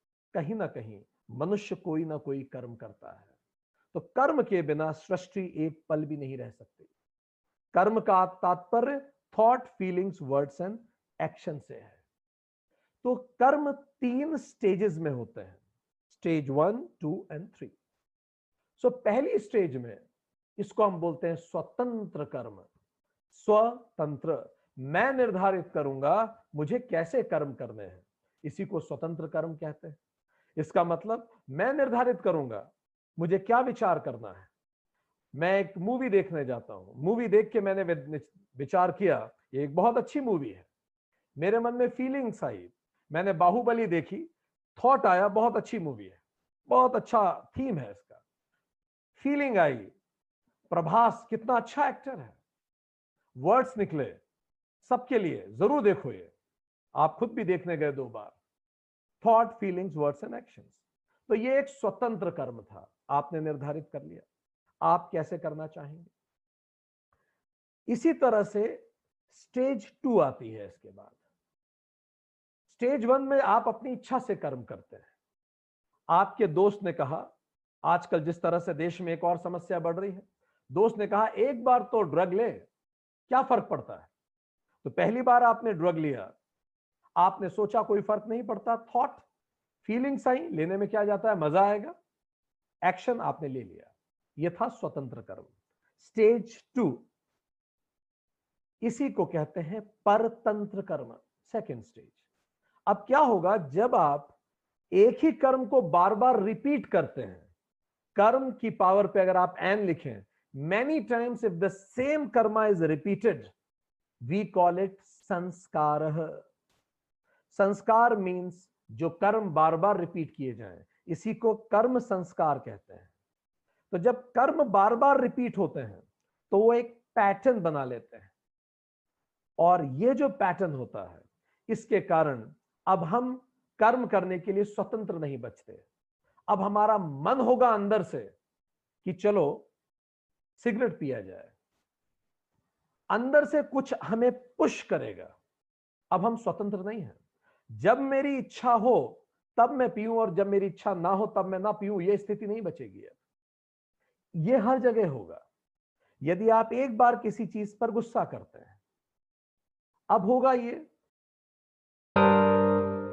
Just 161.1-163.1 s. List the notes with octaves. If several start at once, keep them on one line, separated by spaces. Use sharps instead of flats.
G2 G3 D4 A#4 C5 D#6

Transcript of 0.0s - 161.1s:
कहीं ना कहीं, मनुष्य कोई ना कोई कर्म करता है। तो कर्म के बिना सृष्टि एक पल भी नहीं रह सकती। कर्म का तात्पर्य thought feelings words and action से है। तो कर्म तीन स्टेजेस में होते हैं। Stage one two and three so पहली स्टेज में इसको हम बोलते हैं स्वतंत्र कर्म। स्वतंत्र। मैं निर्धारित करूँगा मुझे कैसे कर्म करने हैं। इसी को स्वतंत्र कर्म कहते हैं। इसका मतलब मैं निर्धारित करूँगा मुझे क्या विचार करना है? मैं एक मूवी देखने जाता हूँ। मूवी देख के मैंने विचार किया, ये एक बहुत अच्छी मूवी है। मेरे मन में फीलिंग्स आई। मैंने बाहुबली देखी। थॉट आया, बहुत अच्छी मूवी है। बहुत अच्छा थीम है इसका। फीलिंग आई। प्रभास कितना अच्छा एक्टर है। वर्ड्स निकले। सबके लिए। ज़रूर देखो ये। आप खुद भी देखने गए दो बार। Thought feelings words and actions तो ये एक स्वतंत्र कर्म था। आपने निर्धारित कर लिया। आप कैसे करना चाहेंगे? इसी तरह से स्टेज टू आती है इसके बाद। स्टेज वन में आप अपनी इच्छा से कर्म करते हैं। आपके दोस्त ने कहा, आजकल जिस तरह से देश में एक और समस्या बढ़ रही है, दोस्त ने कहा, एक बार तो ड्रग ले, क्या फ़र्क पड़ता है? तो पहली बार आपने ड्रग लिया। आपने सोचा कोई फ़र्क नहीं पड़ता। थॉट फीलिंग्स आई लेने में क्या जाता है? मज़ा आएगा। एक्शन आपने ले लिया। यह था स्वतंत्र कर्म। Stage two. इसी को कहते हैं परतंत्र कर्म सेकेंड स्टेज अब क्या होगा जब आप एक ही कर्म को बार बार रिपीट करते हैं, कर्म की पावर पे अगर आप एन लिखें many times if the same karma is repeated we call it संस्कार। संस्कार मीन्स जो कर्म बार बार रिपीट किए जाएँ इसी को कर्म संस्कार कहते हैं। तो जब कर्म बार बार रिपीट होते हैं तो वो एक पैटर्न बना लेते हैं। और ये जो पैटर्न होता है, इसके कारण अब हम कर्म करने के लिए स्वतंत्र नहीं बचते। अब हमारा मन होगा अंदर से कि चलो, सिगरेट पिया जाए। अंदर से कुछ हमें पुश करेगा। अब हम स्वतंत्र नहीं हैं। जब मेरी इच्छा हो तब मैं पीऊं और जब मेरी इच्छा ना हो, तब मैं ना पीऊं यह स्थिति नहीं बचेगी अब। यह हर जगह होगा। यदि आप एक बार किसी चीज़ पर गुस्सा करते हैं, अब होगा ये,